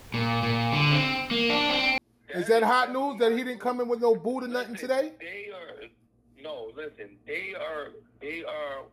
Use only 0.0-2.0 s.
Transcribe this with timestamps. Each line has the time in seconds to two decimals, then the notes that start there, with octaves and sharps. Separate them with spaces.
0.14 A#2
0.43 A#2
0.73 D3
0.91 C4
1.31 A#3
1.50 D4
1.69 C4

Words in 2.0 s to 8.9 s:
Is that hot news that he didn't come in with no boot or nothing Listen, today? They are no. Listen, they are. They are.